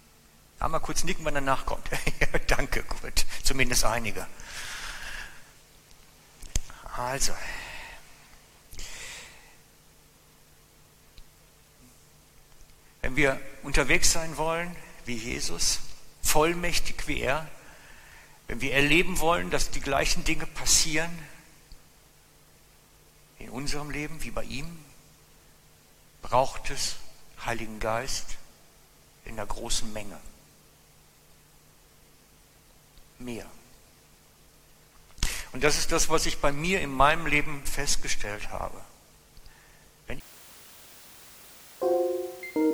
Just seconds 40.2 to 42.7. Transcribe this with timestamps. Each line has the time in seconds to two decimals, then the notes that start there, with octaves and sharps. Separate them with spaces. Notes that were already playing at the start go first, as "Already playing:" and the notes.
41.82 F4 F#4 C5
42.43 C7
42.56 D#4 A#4